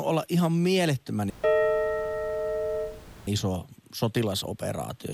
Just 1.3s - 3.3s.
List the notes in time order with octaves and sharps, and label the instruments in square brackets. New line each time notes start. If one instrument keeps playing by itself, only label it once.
[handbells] A4 D#5